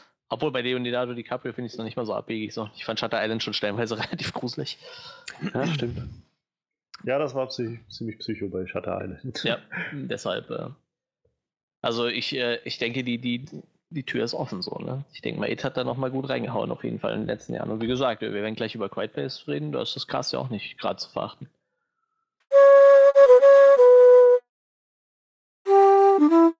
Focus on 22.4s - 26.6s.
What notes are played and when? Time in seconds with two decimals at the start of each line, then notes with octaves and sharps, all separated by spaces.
22.52 C#5
23.15 C#5
23.27 B4
23.41 C#5
23.77 B4
25.67 G4
26.19 D4
26.29 E4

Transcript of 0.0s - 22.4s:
Obwohl bei Leonardo DiCaprio finde ich es noch nicht mal so abwegig. So. Ich fand Shutter Island schon stellenweise relativ gruselig. Ja, stimmt. Ja, das war ziemlich, ziemlich psycho bei Shutter Island. Ja, deshalb. Äh, also ich, äh, ich denke, die, die, die Tür ist offen so. Ne? Ich denke mal, It hat da nochmal gut reingehauen auf jeden Fall in den letzten Jahren. Und wie gesagt, wir werden gleich über Quiet Place reden. Da ist das Cast ja auch nicht gerade zu verachten